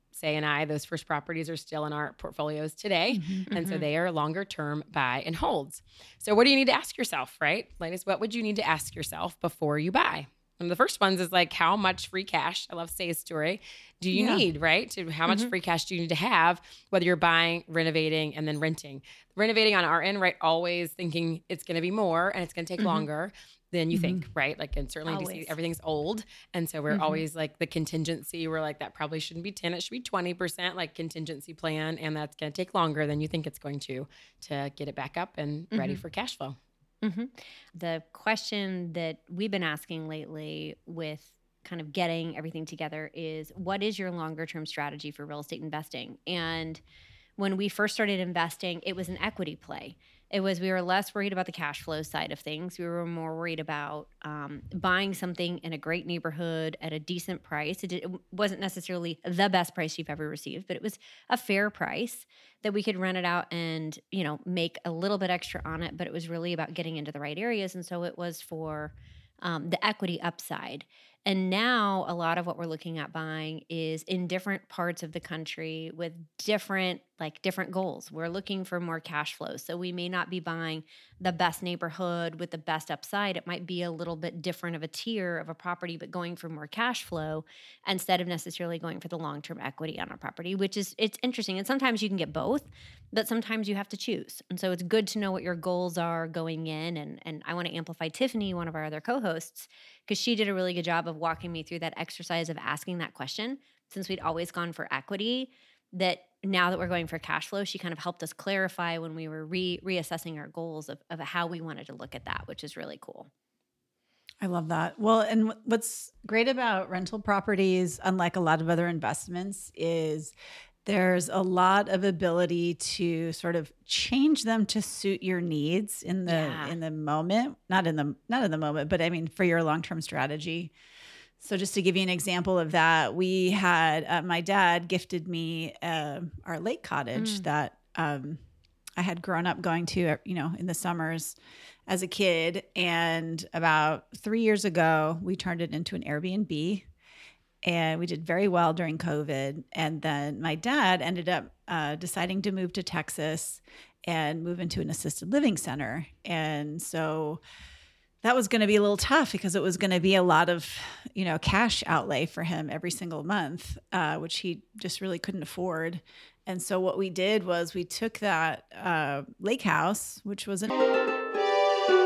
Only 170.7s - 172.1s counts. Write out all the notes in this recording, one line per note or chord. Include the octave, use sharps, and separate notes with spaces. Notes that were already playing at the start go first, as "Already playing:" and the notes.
Already playing: C4 D#4 G4 C5
A#4
A4
A4
G4 G#4 B4 D5
F#4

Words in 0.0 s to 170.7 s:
Say and I, those first properties are still in our portfolios today. Mm-hmm. and so mm-hmm. they are longer term buy and holds. So, what do you need to ask yourself, right? Ladies, what would you need to ask yourself before you buy? And the first ones is like, how much free cash? I love Say's story. Do you Yeah. need, right? To how much mm-hmm. free cash do you need to have, whether you're buying, renovating, and then renting? Renovating on our end, right? Always thinking it's going to be more and it's going to take longer than you think, right? Like, and certainly in DC, everything's old. And so we're Mm-hmm. always like the contingency, we're like, that probably shouldn't be 10, it should be 20% like contingency plan. And that's going to take longer than you think it's going to, to get it back up and ready Mm-hmm. for cash flow. the question that we've been asking lately with kind of getting everything together is what is your longer term strategy for real estate investing and when we first started investing it was an equity play it was we were less worried about the cash flow side of things. We were more worried about um, buying something in a great neighborhood at a decent price. It, did, it wasn't necessarily the best price you've ever received but it was a fair price that we could rent it out and you know make a little bit extra on it but it was really about getting into the right areas. And so it was for um, the equity upside and now a lot of what we're looking at buying is in different parts of the country with different like different goals. We're looking for more cash flow. So we may not be buying the best neighborhood with the best upside. It might be a little bit different of a tier of a property but going for more cash flow instead of necessarily going for the long-term equity on a property which is it's interesting. And sometimes you can get both but sometimes you have to choose. And so it's good to know what your goals are going in. And and i want to amplify tiffany one of our other co-hosts because she did a really good job of walking me through that exercise of asking that question since we'd always gone for equity that now that we're going for cash flow she kind of helped us clarify when we were re- reassessing our goals of, of how we wanted to look at that which is really cool I love that. Well, and what's great about rental properties, unlike a lot of other investments, is there's a lot of ability to sort of change them to suit your needs in the Yeah. in the moment, not in the not in the moment, but I mean for your long-term strategy. So, just to give you an example of that, we had uh, my dad gifted me uh, our lake cottage that um, I had grown up going to, you know, in the summers as a kid. And about three years ago, we turned it into an Airbnb and we did very well during COVID. And then my dad ended up uh, deciding to move to Texas and move into an assisted living center. And so that was going to be a little tough because it was going to be a lot of, you know, cash outlay for him every single month, uh, which he just really couldn't afford. And so what we did was we took that uh, lake house, which was an